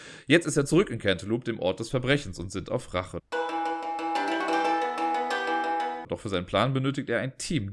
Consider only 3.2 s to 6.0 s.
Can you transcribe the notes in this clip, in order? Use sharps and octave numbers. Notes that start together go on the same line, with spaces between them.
E3 B4
E3
E3
E3
E3
G3 D4
G3 E4
F#4
E3 G4
E3 A4
B3
E3
B3
B3 G4
E3
E3
B3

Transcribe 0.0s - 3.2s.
Jetzt ist er zurück in Cantaloupe, dem Ort des Verbrechens, und sind auf Rache.